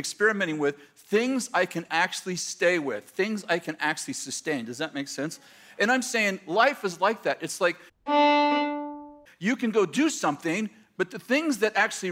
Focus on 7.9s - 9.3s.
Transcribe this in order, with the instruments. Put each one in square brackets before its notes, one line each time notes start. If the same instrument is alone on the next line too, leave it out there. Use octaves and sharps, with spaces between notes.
[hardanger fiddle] D4